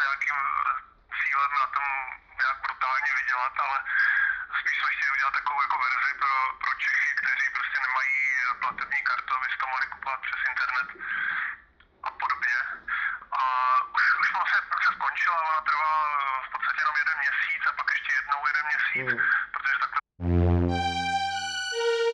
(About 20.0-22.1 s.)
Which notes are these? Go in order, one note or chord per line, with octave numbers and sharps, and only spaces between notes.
F2
G5
F#6
A#4